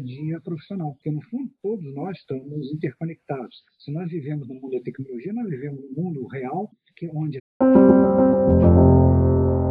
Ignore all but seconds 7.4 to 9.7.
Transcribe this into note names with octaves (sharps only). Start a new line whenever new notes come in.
C4
G3
G3
C4
C4
C4
F1
F2
C3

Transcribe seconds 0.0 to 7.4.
a dia profissional, porque no fundo todos nós estamos interconectados. Se nós vivemos no mundo da tecnologia, nós vivemos no mundo real, que onde a